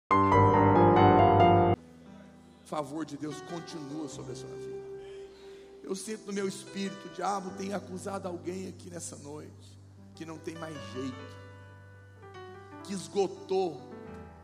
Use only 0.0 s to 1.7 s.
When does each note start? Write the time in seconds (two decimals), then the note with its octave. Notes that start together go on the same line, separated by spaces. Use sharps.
0.11 G2 C6
0.32 G#1 B5
0.54 G2 A#5
0.75 F3 G#5
0.96 G2 F#5
1.19 G2 F5
1.39 F3 F5